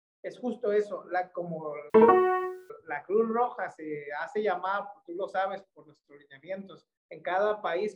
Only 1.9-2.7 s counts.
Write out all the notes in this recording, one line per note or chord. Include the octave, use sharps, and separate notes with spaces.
A3
A#4
F#4